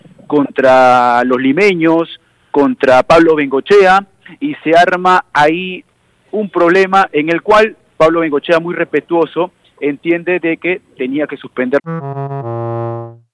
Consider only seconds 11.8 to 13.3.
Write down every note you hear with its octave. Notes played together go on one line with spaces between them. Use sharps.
E3
C#3
C#3
C#3
A#2